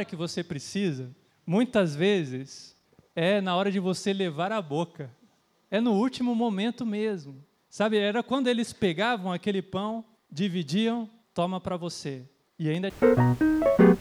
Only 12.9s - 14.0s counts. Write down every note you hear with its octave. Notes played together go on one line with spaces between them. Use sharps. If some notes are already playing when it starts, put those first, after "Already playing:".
B3 A4 A#4 C5
B2 E5 A#5
D#4
C#5 E5
F#3 A3 B3 G4 G#4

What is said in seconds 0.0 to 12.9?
que você precisa, muitas vezes é na hora de você levar a boca. É no último momento mesmo. Sabe, era quando eles pegavam aquele pão, dividiam, toma para você. E ainda